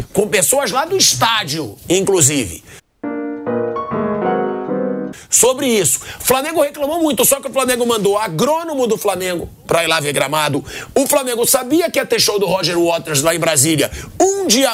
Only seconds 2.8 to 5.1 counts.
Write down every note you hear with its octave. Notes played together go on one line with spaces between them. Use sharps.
A#3 D4
A#2 A#3 B4 D#5
C#6
D#2 A2 G#3
F#3 G#3 C4 A#4 B4 F#5
D#3 G3 B3 C4 F#4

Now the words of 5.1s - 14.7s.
sobre isso. O Flamengo reclamou muito, só que o Flamengo mandou agrônomo do Flamengo para ir lá ver gramado. O Flamengo sabia que ia ter show do Roger Waters lá em Brasília um dia